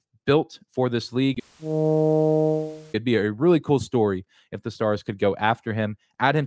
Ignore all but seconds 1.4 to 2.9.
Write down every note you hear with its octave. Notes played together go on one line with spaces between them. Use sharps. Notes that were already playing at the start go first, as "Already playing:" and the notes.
D#3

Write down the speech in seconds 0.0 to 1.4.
built for this league.